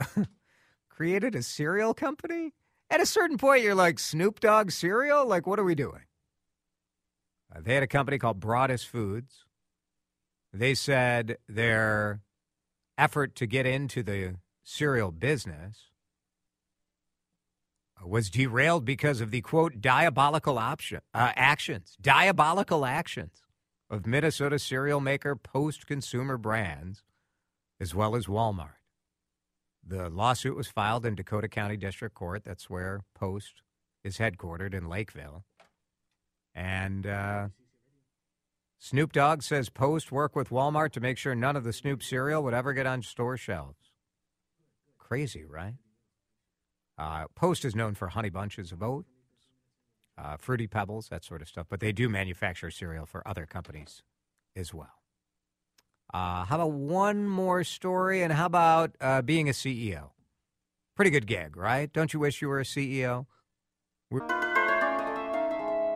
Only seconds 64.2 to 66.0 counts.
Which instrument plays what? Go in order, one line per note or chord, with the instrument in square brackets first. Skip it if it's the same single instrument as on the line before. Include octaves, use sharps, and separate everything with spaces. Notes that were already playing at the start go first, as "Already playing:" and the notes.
Already playing: [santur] A#3 D#4
F4 B4
B4
A3 C5
C#5
C#4 D5
D#5
A3
E5
D#4 F5
E5
G#3
E5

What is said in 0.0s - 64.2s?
created a cereal company. At a certain point, you're like, Snoop Dogg cereal? Like, what are we doing? Uh, they had a company called Broadus Foods. They said their effort to get into the cereal business was derailed because of the quote diabolical option uh, actions, diabolical actions of Minnesota cereal maker Post Consumer Brands, as well as Walmart. The lawsuit was filed in Dakota County District Court. That's where Post is headquartered in Lakeville, and uh, Snoop Dogg says Post work with Walmart to make sure none of the Snoop cereal would ever get on store shelves. Crazy, right? Uh, Post is known for honey bunches of oats, uh, fruity pebbles, that sort of stuff, but they do manufacture cereal for other companies as well. Uh, how about one more story? And how about uh, being a CEO? Pretty good gig, right? Don't you wish you were a CEO? We